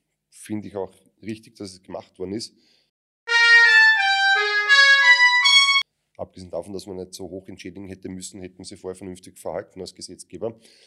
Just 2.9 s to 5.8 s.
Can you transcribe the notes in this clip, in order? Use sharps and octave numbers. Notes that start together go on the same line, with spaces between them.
A#4
A5
G5
G#4
C#5
B5
C#6